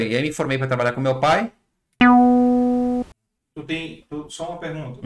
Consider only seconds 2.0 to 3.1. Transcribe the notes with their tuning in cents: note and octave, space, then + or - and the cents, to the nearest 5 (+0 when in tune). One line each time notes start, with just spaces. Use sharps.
B3 +0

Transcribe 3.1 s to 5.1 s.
Tu tem. Tu, só uma pergunta.